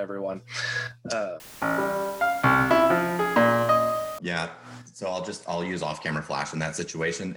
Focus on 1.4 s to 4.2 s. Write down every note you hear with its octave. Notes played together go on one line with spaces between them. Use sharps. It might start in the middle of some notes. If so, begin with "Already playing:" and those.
A1
G3
F5
C2
E4
F3
G#4
A#2
D#5